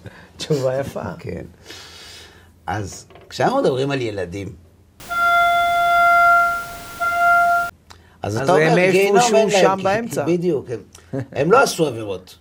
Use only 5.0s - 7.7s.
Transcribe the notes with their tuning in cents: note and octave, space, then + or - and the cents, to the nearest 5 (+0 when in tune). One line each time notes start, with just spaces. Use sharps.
F5 -15
F5 -10